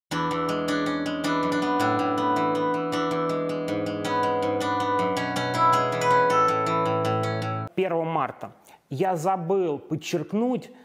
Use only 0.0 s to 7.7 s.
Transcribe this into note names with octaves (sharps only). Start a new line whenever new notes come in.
E2 D4
E2
G#3
C#4 D4
C#4
G#3
E3 D4
F#2
D4
B3
A2 D4
A2
B3
E3
B3
E3
E2 D4
E2
G#3
G#3
G#2
G#3
B3 C#4
G#3
G#2
B3 D4
B3
F#2
B2 C#4
B2 C#4
B2 E4
G#3 G#4
E3
B4
C#4
A2 A4
A2
E3
A2
A2
C#4
A2